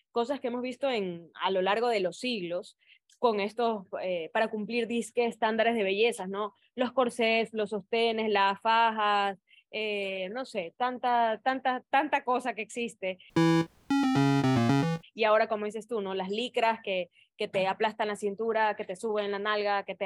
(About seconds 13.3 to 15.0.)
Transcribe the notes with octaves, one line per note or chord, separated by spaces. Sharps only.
E3 E4
C#4
C4
C#3 C#4
C3 C4
A#2 A#3
C#3 C#4
E3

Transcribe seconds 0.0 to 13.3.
cosas que hemos visto en, a lo largo de los siglos con estos, eh, para cumplir disque estándares de belleza, ¿no? Los corsés, los sostenes, las fajas, eh, no sé, tanta, tanta, tanta cosa que existe.